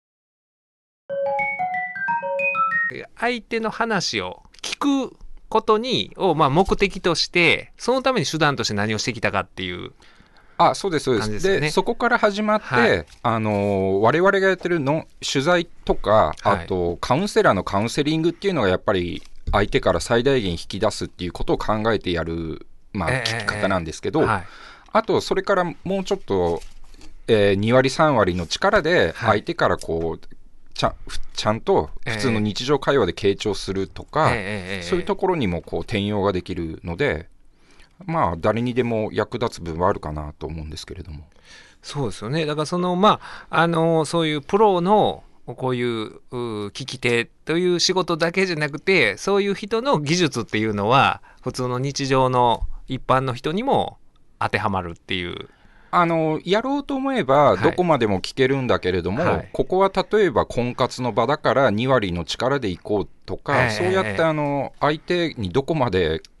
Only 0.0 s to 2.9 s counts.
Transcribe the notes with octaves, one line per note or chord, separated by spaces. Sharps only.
C#5
G#5
C#7
F#5
B6
G6
A#5
C#5
D#7
E6
A#6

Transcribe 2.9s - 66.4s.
相手の話を聞くことにをまあ目的としてそのために手段として何をしてきたかっていうあそうですそうです。ですよね。そこから始まって、はい。あのー我々がやってるの取材とかはい。あとカウンセラーのカウンセリングっていうのがやっぱり相手から最大限引き出すっていうことを考えてやる、まあ、ええ聞き方なんですけど、はい。あとそれからもうちょっと、えー2割3割の力ではい。相手からこうちゃちゃんと普通の日常会話で傾聴するとか、ええええ。そういうところにもこう転用ができるので、まあ、誰にでも役立つ部分はあるかなと思うんですけれども。そうですよね。だからその、まあ、あの、そういうプロの、こういうう聞き手という仕事だけじゃなくて、そういう人の技術っていうのは、普通の日常の一般の人にも当てはまるっていう。あのやろうと思えばはいどこまでも聞けるんだけれども、はいここは例えば婚活の場だから2割の力でいこうとか、ええそうやってあの相手にどこまで